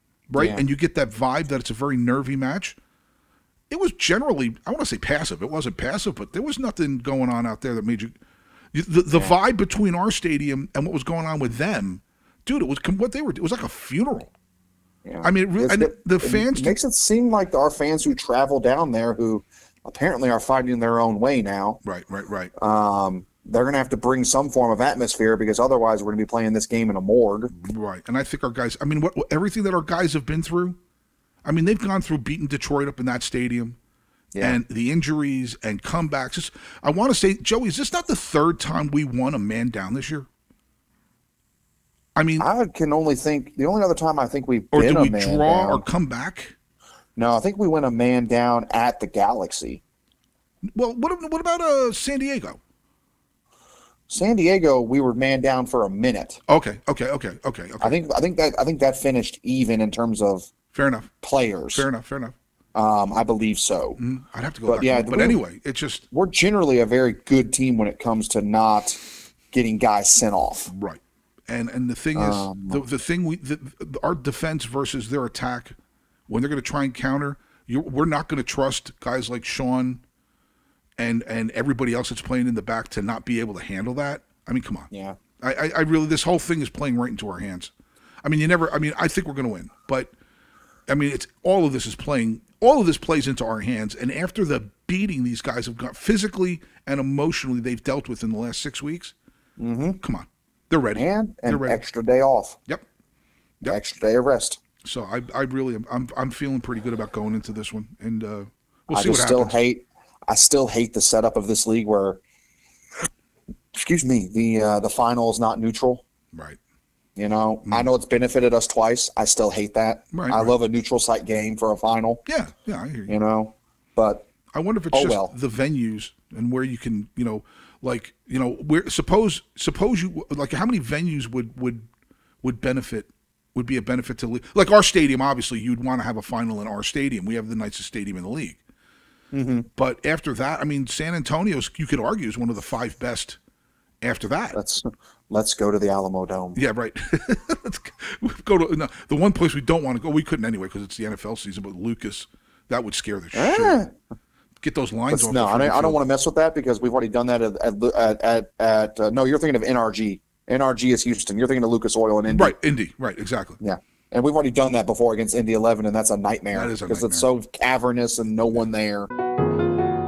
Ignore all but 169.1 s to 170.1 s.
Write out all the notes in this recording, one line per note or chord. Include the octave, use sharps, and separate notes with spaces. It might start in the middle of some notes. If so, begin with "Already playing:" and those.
Already playing: B1 B2 B4
F#4
F#1 F2 D#3 G#4
F4
F#4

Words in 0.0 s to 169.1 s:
right? Yeah. And you get that vibe that it's a very nervy match. it was generally I want to say passive. It wasn't passive, but there was nothing going on out there that made you. The, the vibe between our stadium and what was going on with them, dude, it was what they were. It was like a funeral. Yeah. I mean, it really, it- the it fans. makes it seem like our fans who travel down there, who apparently are finding their own way now, right, right, right. um, they're going to have to bring some form of atmosphere because otherwise we're going to be playing this game in a morgue. Right. And I think our guys, I mean, what everything that our guys have been through, I mean, they've gone through beating Detroit up in that stadium Yeah. and the injuries and comebacks. I want to say, Joey, is this not the third time we won a man down this year? I mean, I can only think the only other time I think we've or been did a we man draw down. or come back? no, I think we went a man down at the Galaxy. Well, what, what about uh, San Diego? San Diego, we were man down for a minute. Okay, okay, okay, okay, okay. I think I think that I think that finished even in terms of Fair enough. players. Fair enough. Fair enough. Um, I believe so. Mm, I'd have to go But yeah, but anyway, it's just We're generally a very good team when it comes to not getting guys sent off. Right. And and the thing is, Um, the, the thing we the, our defense versus their attack, when they're going to try and counter, you we're not going to trust guys like Sean, and and everybody else that's playing in the back to not be able to handle that. I mean, come on. Yeah. I, I, I really this whole thing is playing right into our hands. I mean, you never. I mean, I think we're going to win, but I mean, it's all of this is playing. All of this plays into our hands, and after the beating these guys have got physically and emotionally they've dealt with in the last six weeks, mm-hmm. come on, they're ready. And they're an ready. extra day off, Yep. Yep. extra day of rest. So I, I really, am, I'm, I'm feeling pretty good about going into this one, and uh, we'll I see what just still happens. hate. I still hate the setup of this league where, excuse me, the uh, the final is not neutral. right. You know, I know it's benefited us twice. I still hate that. Mm. Right, I right. love a neutral site game for a final. Yeah. Yeah. I hear you. You know, but I wonder if it's Oh, just well. the venues and where you can, you know, like, you know, where suppose suppose you like how many venues would would would benefit would be a benefit to like our stadium. Obviously, you'd want to have a final in our stadium. We have the nicest stadium in the league. Mm-hmm. But after that, I mean, San Antonio's you could argue is one of the five best. After that, let's let's go to the Alamodome. Yeah, right. Let's go to no, the one place we don't want to go. We couldn't anyway because it's the NFL season. But Lucas, that would scare the shit. Get those lines off. No, I don't, I don't want to mess with that because we've already done that at at, at, at, uh, no. You're thinking of NRG. NRG is Houston. You're thinking of Lucas Oil and Indy. Right, Indy. Right, exactly. Yeah. And we've already done that before against Indy 11, and that's a nightmare That is a because it's so cavernous and no one there.